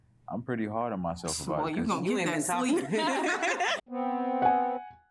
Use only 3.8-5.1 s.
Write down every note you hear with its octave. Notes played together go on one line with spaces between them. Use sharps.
B3 C4
F#5 G#5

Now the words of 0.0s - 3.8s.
I'm pretty hard on myself about Boy, it. you 'cause- gonna You get ain't that been sleep.